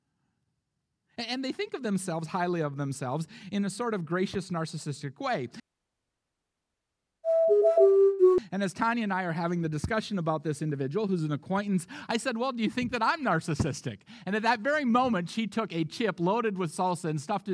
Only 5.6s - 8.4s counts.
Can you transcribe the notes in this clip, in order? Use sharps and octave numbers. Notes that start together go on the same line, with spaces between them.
E5
G#4
E5
G4
F#4